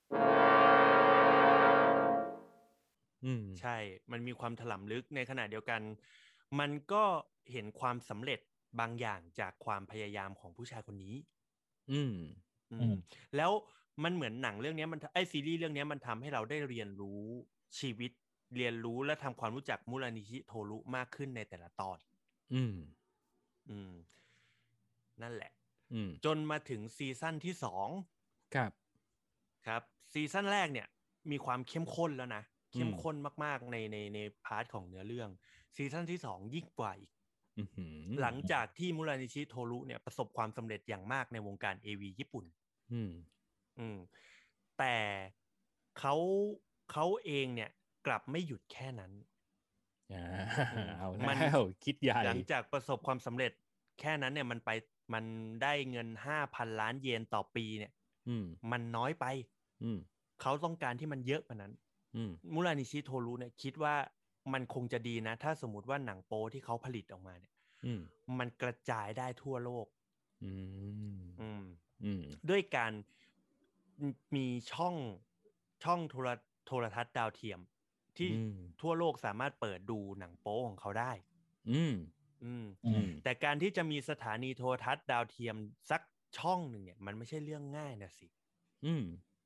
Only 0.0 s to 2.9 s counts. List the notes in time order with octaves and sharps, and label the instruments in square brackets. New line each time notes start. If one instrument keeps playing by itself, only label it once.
[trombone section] A2 C#3 F3 A#3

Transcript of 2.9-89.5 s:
อืมใช่มันมีความถลำลึกในขณะเดียวกันมันก็เห็นความสำเร็จบางอย่างจากความพยายามของผู้ชายคนนี้อืมอือืมมแล้วมันเหมือนหนังเรื่องนี้มันไอ้ซีรีส์เรื่องนี้มันทำให้เราได้เรียนรู้ชีวิตเรียนรู้และทำความรู้จักมุรานิชิโทรุมากขึ้นในแต่ละตอนอืมอืมนั่นแหละอืม จนมาถึงซีซั่นที่สองครับครับซีซั่นแรกเนี่ยมีความเข้มข้นแล้วนะ เข้มข้นมาก ๆ ในในใน part ของเนื้อเรื่อง ซีซั่นที่สองยิ่งกว่าอีกอือ หือหลังจากที่มูรานิชิโทรุเนี่ยประสบความสำเร็จอย่างมากในวงการ AV ญี่ปุ่น อืมอืมแต่เขาเขาเองเนี่ยกลับไม่หยุดแค่นั้นอ่าอืมเอามันแล้วคิดใหญ่หลังจากประสบความสำเร็จแค่นั้นเนี่ยมันไปมันได้เงินห้าพันล้านเยนต่อปีเนี่ยอืมมันน้อยไปอืมเขาต้องการที่มันเยอะกว่านั้นอืมมูรานิชิโทรุเนี่ยคิดว่ามันคงจะดีนะ ถ้าสมมติว่าหนังโป๊ที่เขาผลิตออกมาเนี่ยอืมมันกระจายได้ทั่วโลกอืมอืมอืมด้วยการมีช่องช่องโทรโทรทัศน์ดาวเทียมที่อืมทั่วโลกสามารถเปิดดูหนังโป๊ของเขาได้อืมอืม อืม แต่การที่จะมีสถานีโทรทัศน์ดาวเทียมสักช่องหนึ่งเนี่ย มันไม่ใช่เรื่องง่ายนะสิอืม